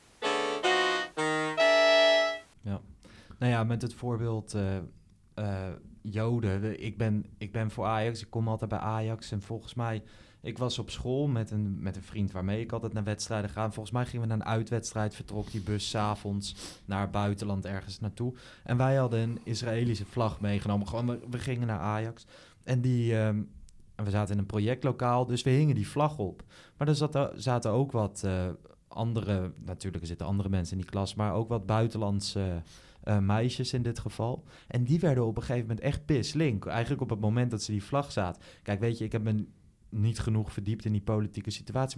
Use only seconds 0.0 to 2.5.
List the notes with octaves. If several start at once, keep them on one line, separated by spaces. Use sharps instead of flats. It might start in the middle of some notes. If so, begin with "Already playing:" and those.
D3 A3 B3 C#4 G#4 A4
F3 B3 C4 D#4 F#4
D#3
D4 G#4 A#4 E5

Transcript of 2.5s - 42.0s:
Ja. Nou ja, met het voorbeeld eh, eh, Joden. De- Ik ben, ik ben voor Ajax. Ik kom altijd bij Ajax. En volgens mij, ik was op school met een, met een vriend waarmee ik altijd naar wedstrijden ga. En volgens mij gingen we naar een uitwedstrijd. Vertrok die bus s'avonds naar buitenland ergens naartoe. En wij hadden een Israëlische vlag meegenomen. Gewoon, we, we gingen naar Ajax. En die... ehm, en we zaten in een projectlokaal, dus we hingen die vlag op. Maar er zat, zaten ook wat eh, andere, natuurlijk zitten andere mensen in die klas, maar ook wat buitenlandse eh, meisjes in dit geval. En die werden op een gegeven moment echt pislink. Eigenlijk op het moment dat ze die vlag zaten. Kijk, weet je, ik heb me niet genoeg verdiept in die politieke situatie.